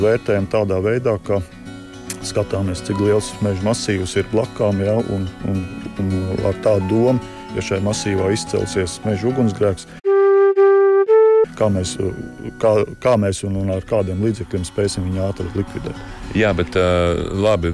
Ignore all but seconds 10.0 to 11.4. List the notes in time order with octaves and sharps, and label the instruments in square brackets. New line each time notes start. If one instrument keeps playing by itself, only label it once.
[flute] G4
G4
A4